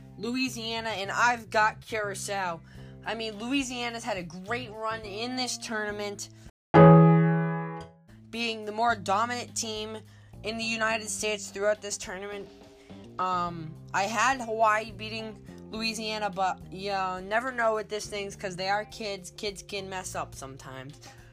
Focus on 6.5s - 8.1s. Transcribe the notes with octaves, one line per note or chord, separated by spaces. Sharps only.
E3 G#4 C#5